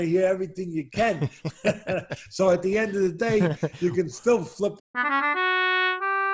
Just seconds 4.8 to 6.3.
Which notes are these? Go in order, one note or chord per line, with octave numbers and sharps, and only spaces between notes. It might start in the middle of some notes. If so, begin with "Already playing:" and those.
B3
D4
C#4
D4
F#4
G4